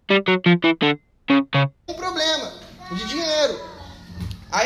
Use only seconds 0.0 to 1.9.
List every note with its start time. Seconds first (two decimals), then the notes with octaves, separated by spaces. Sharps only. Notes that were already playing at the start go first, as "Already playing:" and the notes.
0.11 G3
0.28 F#3
0.46 F3
0.64 E3
0.82 D3
1.30 C#3
1.54 C#3